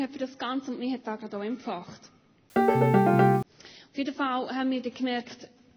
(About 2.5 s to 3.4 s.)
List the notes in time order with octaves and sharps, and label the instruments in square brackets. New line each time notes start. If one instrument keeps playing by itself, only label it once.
[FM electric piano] A#3 [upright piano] G4
[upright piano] A4
[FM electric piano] C3
[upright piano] A4
[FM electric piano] G3 [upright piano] G4
[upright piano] F4
[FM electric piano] C3
[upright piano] G4